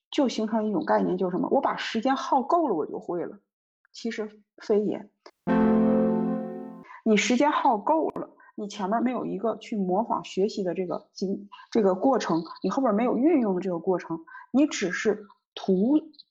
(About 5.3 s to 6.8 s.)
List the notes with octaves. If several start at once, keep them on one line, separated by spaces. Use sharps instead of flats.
F3 A3 C4 F#4